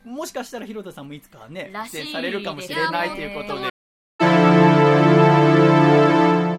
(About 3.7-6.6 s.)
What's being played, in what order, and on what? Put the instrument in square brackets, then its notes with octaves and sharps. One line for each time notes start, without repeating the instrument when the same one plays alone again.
[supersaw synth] D3 F3 E4 A4